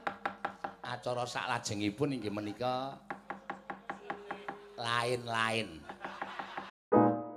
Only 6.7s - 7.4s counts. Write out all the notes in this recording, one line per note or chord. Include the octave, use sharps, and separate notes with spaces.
A#2 G#3 D#4 G#4 B4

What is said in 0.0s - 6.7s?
acara saklajengipun inggih menika lain-lain.